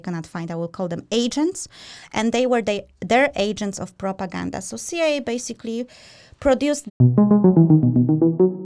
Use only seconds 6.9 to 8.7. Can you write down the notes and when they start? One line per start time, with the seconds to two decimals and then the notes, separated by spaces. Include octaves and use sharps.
7.00 B2
7.18 G#3
7.31 G#3
7.44 F#3
7.57 E3
7.70 D#3
7.83 B2
7.96 B2
8.09 D#3
8.22 E3
8.40 F#3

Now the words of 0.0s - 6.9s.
cannot find, I will call them agents. And they were they, their agents of propaganda. So CIA basically produced